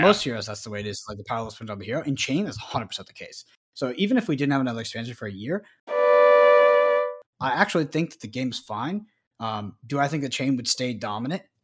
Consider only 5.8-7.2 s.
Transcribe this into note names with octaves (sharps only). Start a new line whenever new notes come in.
B4 D5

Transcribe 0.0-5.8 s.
most heroes that's the way it is. Like the power level is printed on the hero. In Chane is 100 percent the case. So even if we didn't have another expansion for a year,